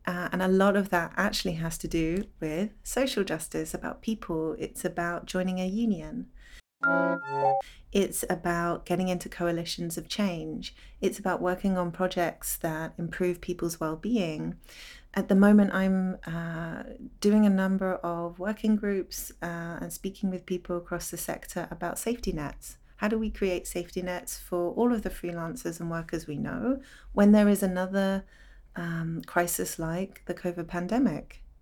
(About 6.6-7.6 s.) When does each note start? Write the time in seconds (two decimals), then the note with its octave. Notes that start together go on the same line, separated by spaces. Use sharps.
6.83 F3 C#4 E4 F6
7.24 C#3 A5
7.42 C#5 G5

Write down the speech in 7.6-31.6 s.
It's about getting into coalitions of change. It's about working on projects that improve people's well being. At the moment, I'm uh, doing a number of working groups uh, and speaking with people across the sector about safety nets. How do we create safety nets for all of the freelancers and workers we know when there is another um, crisis like the COVID pandemic